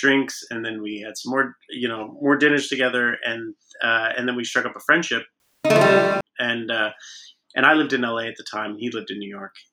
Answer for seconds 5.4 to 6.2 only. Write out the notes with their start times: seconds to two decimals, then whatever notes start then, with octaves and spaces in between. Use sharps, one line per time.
5.64 D#4
5.70 A3
5.76 F3
5.81 G3